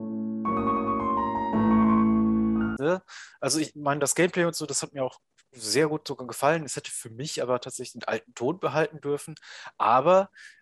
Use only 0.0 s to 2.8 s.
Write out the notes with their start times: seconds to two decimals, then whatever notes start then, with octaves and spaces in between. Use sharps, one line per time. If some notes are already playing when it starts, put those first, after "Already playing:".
Already playing: A2 A3 C#4
0.45 A2 F#3 A#3 C#4 C#6
0.57 D#6
0.67 C#6
0.76 D#6
0.87 C#6
1.00 C6
1.17 A#5
1.35 A#5
1.53 A1 A2 A3 A#5
1.71 C#6
1.82 C6
1.90 C#6
2.56 D#6
2.61 F6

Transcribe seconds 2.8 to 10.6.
Ne? Also ich meine, das Gameplay und so, das hat mir auch sehr gut sogar gefallen. Es hätte für mich aber tatsächlich den alten Ton behalten dürfen. Aber